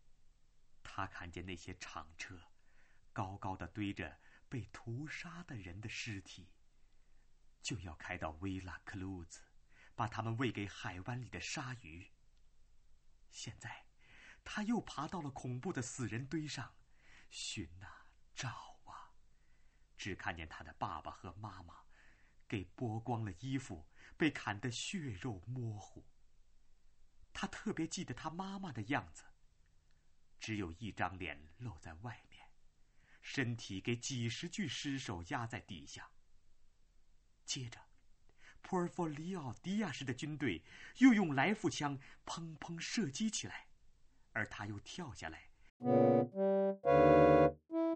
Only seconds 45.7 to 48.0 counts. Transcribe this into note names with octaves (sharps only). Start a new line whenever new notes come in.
A#2 C#3 B3
G3
D#2 D3 B4 C#5 F5
E4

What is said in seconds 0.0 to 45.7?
他看见那些厂车高高的堆着被屠杀的人的尸体，就要开到维拉克鲁兹，把他们喂给海湾里的鲨鱼。现在。他又爬到了恐怖的死人堆上，寻啊找啊，只看见他的爸爸和妈妈，给剥光了衣服，被砍得血肉模糊。他特别记得他妈妈的样子，只有一张脸露在外面，身体给几十具尸首压在地下。接着，普尔弗里奥迪亚式的军队又用来福枪砰砰射击起来。而他又跳下来，